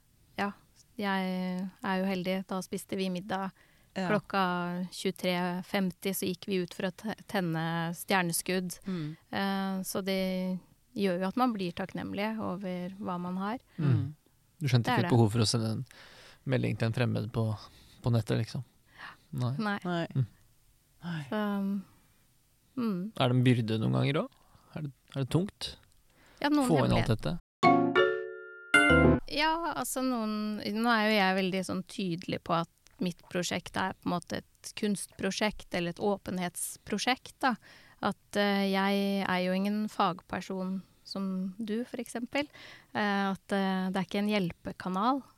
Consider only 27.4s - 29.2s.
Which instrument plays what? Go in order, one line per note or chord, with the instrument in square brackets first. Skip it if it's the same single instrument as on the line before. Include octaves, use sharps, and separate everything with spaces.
[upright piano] B2 F3 C#4 [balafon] F5 F#5 C#6
[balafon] F#4 A4 C#5 [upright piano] F6 A6
[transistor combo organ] D4 [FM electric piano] F5 [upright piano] F#6
[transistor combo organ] D#2 C4 E4 [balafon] B4
[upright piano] B2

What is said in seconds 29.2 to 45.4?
Ja, altså noen Nå er jo jeg veldig sånn tydelig på at mitt prosjekt er på en måte et kunstprosjekt eller et åpenhetsprosjekt, da. At uh, jeg er jo ingen fagperson som du, for eksempel. Eh, at uh, det er ikke en hjelpekanal.